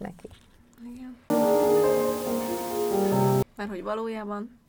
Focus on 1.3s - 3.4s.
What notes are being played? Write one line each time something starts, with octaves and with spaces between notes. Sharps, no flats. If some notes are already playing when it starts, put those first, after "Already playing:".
Already playing: D#3 A#3 D4
G#4
G#4
C5
C5
A#3
F4
G#4
G3
C3